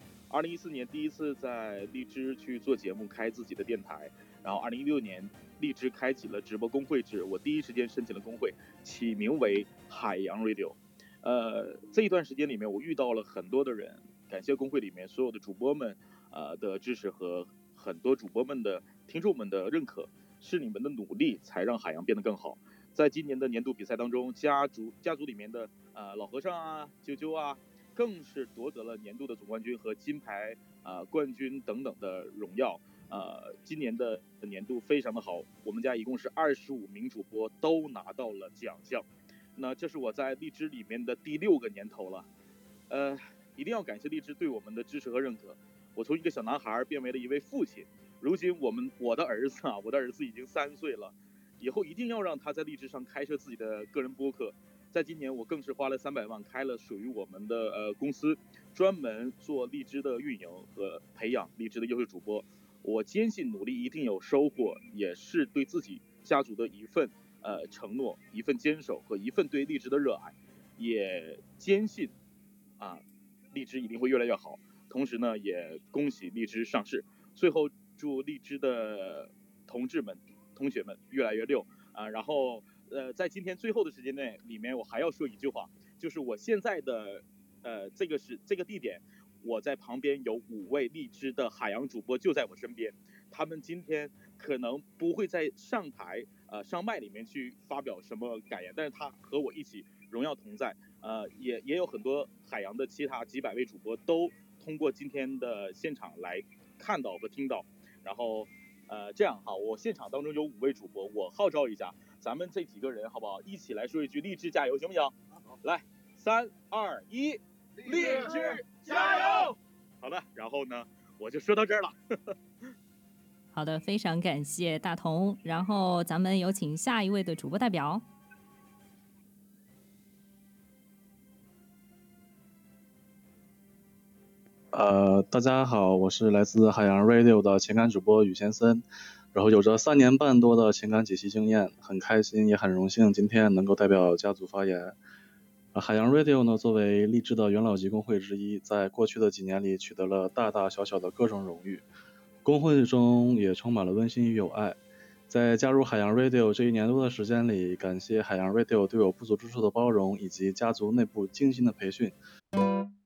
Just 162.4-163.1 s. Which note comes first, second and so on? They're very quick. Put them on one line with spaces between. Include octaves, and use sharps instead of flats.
G3 B4 F4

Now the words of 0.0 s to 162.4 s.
二零一四年第一次在荔枝去做节目，开自己的电台，然后二零一六年 荔枝开启了直播工会制，我第一时间申请了工会，起名为海洋 Radio。呃，这一段时间里面，我遇到了很多的人，感谢工会里面所有的主播们，呃的支持和很多主播们的听众们的认可。是你们的努力才让海洋变得更好。在今年的年度比赛当中，家族家族里面的呃老和尚啊、啾啾啊，更是夺得了年度的总冠军和金牌啊冠军等等的荣耀。呃，今年的年度非常的好，我们家一共是二十五名主播都拿到了奖项。那这是我在荔枝里面的第六个年头了。呃，一定要感谢荔枝对我们的支持和认可。我从一个小男孩变为了一位父亲。如今我们我的儿子啊，我的儿子已经三岁了，以后一定要让他在荔枝上开设自己的个人播客。在今年，我更是花了三百万开了属于我们的呃公司，专门做荔枝的运营和培养荔枝的优秀主播。我坚信努力一定有收获，也是对自己家族的一份呃承诺，一份坚守和一份对荔枝的热爱。也坚信啊，荔枝一定会越来越好。同时呢，也恭喜荔枝上市。最后。祝荔枝的同志们、同学们越来越溜啊！然后，呃，在今天最后的时间内，里面我还要说一句话，就是我现在的，呃，这个是这个地点，我在旁边有五位荔枝的海洋主播就在我身边，他们今天可能不会在上台呃上麦里面去发表什么感言，但是他和我一起荣耀同在，呃，也也有很多海洋的其他几百位主播都通过今天的现场来看到和听到。然后，呃，这样哈，我现场当中有五位主播，我号召一下，咱们这几个人好不好？一起来说一句“励志加油”，行不行？好，来，三二一，励志加油！好的，然后呢，我就说到这儿了。好的，非常感谢大同。然后咱们有请下一位的主播代表。呃，大家好，我是来自海洋 Radio 的情感主播宇先森，然后有着三年半多的情感解析经验，很开心也很荣幸今天能够代表家族发言。海洋 Radio 呢，作为励志的元老级工会之一，在过去的几年里取得了大大小小的各种荣誉，工会中也充满了温馨与友爱。在加入海洋 Radio 这一年多的时间里，感谢海洋 Radio 对我不足之处的包容，以及家族内部精心的培训，